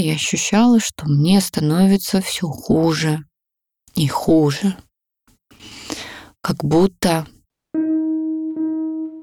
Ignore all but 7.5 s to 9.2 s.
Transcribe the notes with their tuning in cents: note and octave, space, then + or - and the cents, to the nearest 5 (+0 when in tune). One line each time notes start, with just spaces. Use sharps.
D#4 +30
D#4 +35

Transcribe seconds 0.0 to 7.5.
и ощущала, что мне становится все хуже и хуже как будто